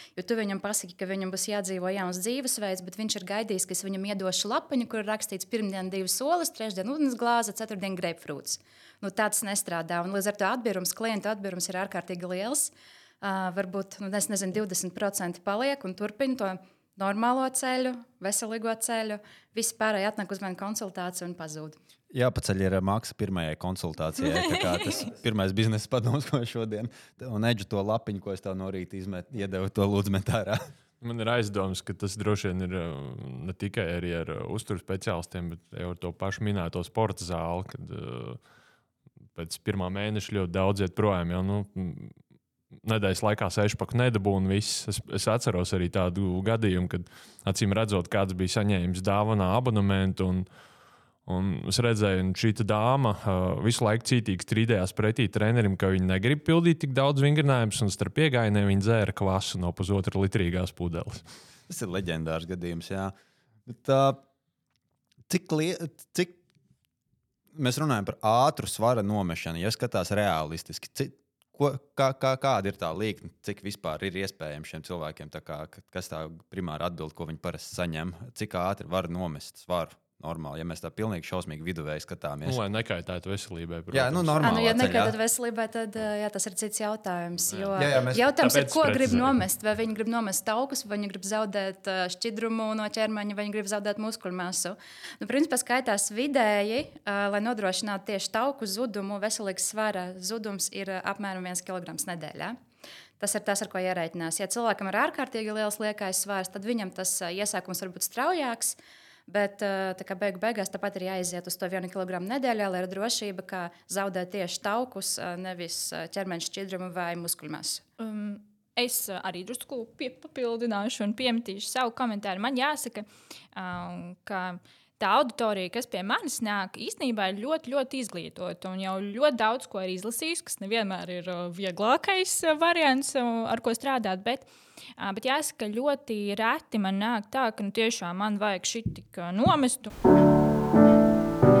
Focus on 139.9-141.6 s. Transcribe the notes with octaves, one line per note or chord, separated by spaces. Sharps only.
D2 D3 F#3 A3 D4
A2 E3 A3 D4
B2 G3 D4